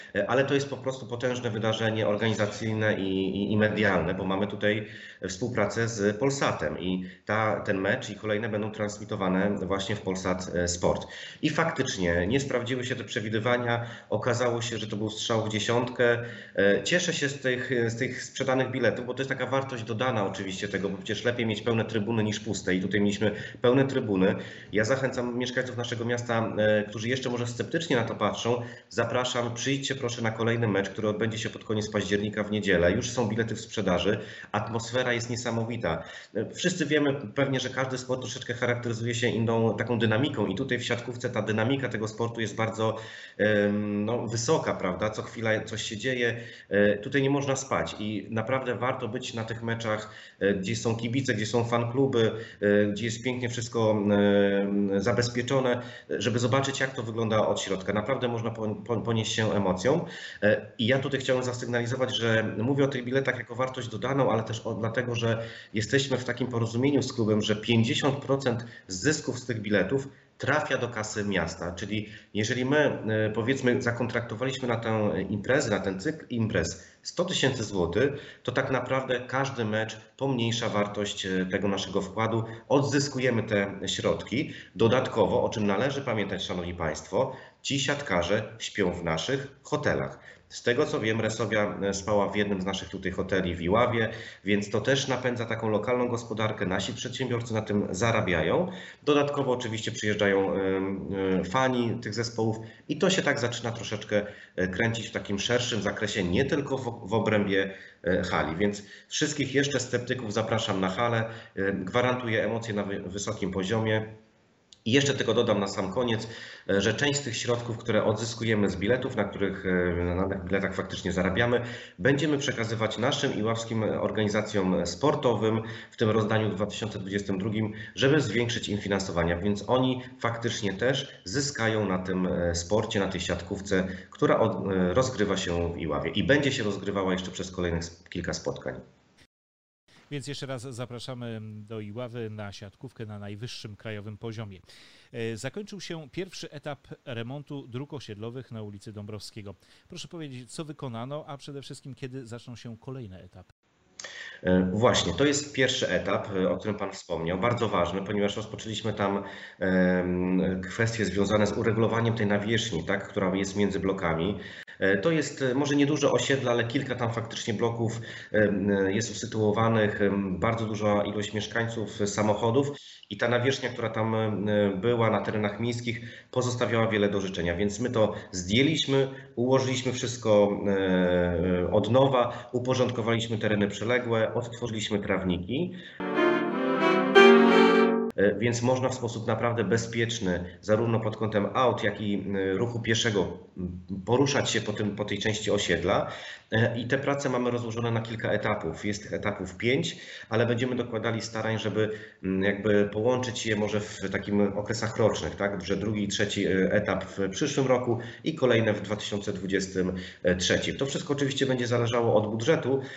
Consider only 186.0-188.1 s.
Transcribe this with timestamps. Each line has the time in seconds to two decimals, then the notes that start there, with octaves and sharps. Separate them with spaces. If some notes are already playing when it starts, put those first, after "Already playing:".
Already playing: D3 F#3 A#3 D4
186.14 D#4 F4
186.48 E3 G3 C4
186.81 E4 F#4
187.15 F#3 A#3 C#4 F4 G4
187.49 G4 A4